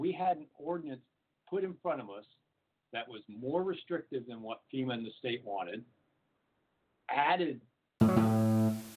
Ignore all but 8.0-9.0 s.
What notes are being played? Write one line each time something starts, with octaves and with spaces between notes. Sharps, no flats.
A2
F#3
A2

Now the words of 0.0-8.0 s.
we had an ordinance put in front of us that was more restrictive than what FEMA and the state wanted added